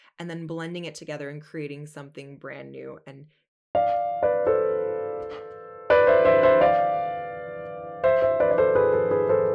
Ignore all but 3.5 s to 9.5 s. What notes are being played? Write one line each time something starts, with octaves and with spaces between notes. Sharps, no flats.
D5 F5
B4 D5
A4 C5
B4 D5
C5 E5
C5 E5
C5 E5
D5 F5
C5 E5
C5 E5
B4 D5
D5
A4 C5
G#4 B4
A4
G#4 B4
A4 C5